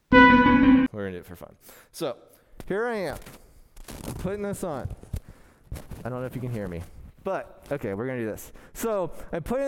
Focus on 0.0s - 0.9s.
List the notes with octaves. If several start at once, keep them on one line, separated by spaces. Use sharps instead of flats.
C4 B4
B3
C#4
C4